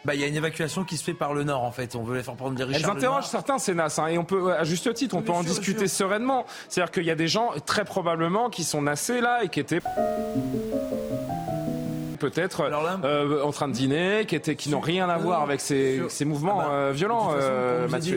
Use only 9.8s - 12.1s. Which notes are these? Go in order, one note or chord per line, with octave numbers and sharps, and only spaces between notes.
F#5
A3 D#5 F5
A3
C3
A3
C4 C#5 D#5
A3 C5 D5
C3 C#5 D#5
E3 F5 G5
D#3 E5 F#5
B3
D#3